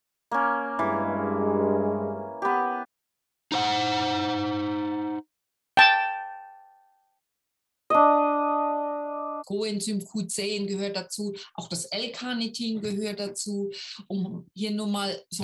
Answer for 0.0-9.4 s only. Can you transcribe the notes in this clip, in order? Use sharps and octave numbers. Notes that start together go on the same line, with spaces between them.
A#3 C#4
G2 E3 G#3
B3 G4
D#4 C5 F#5
G5 A5
D4 D#5